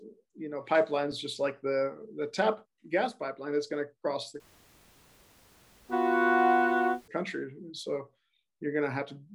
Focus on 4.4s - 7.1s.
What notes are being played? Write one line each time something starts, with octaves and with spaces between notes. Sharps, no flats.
B3 F4 F#4